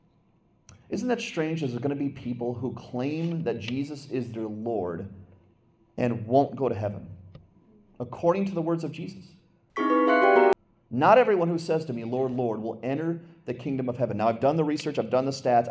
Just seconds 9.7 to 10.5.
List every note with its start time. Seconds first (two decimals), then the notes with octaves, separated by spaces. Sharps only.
9.76 C4 D#4 E4 G#4 C#6 B6
9.90 B4 C#6
10.07 G#4 E5 F5 C6 F#6 C#7
10.22 F#4 G4 D5 G5
10.35 B3 F#4 G#4 A#4 A#5